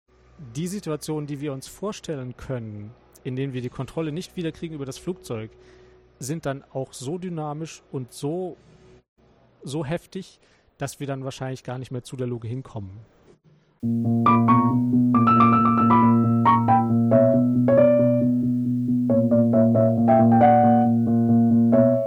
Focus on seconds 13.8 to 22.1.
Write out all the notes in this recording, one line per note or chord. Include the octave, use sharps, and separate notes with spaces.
A#2
A#2
A#2 B5 D6
B2 A#5 C#6
B2
B2
A#2 D6
E6
A#2 D6
E6
A#2
D6
A#2 E6
B5 D6
A#2
A#2
A#2 A#5 C#6
A#2 G5 B5
A#2
B2 C#5 E5
B2
B2
C#5
B2 D5
B2
B2
B2
B2
B2
A#2 C#5
A#2 D5
A#2 C#5 E5
A#2 C#5 E5
A#2
E5 G5
A#2
G5
A#2 D5 F#5
A#2
A#2
A#2
A#2
A#2
B2 C#5 E5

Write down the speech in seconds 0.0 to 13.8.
die Situation, die wir uns vorstellen können, in denen wir die Kontrolle nicht wiederkriegen über das Flugzeug, sind dann auch so dynamisch und so, so heftig, dass wir dann wahrscheinlich gar nicht mehr zu der Luke hinkommen.